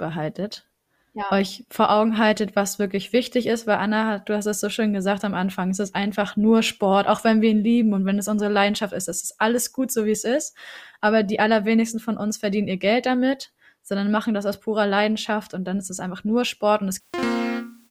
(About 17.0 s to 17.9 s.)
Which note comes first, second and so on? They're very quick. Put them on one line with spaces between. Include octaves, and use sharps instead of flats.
F4 C4 A#3